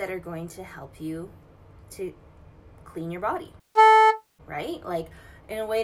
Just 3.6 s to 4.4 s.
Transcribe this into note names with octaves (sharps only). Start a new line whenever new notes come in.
A4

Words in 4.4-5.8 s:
right? Like, in a way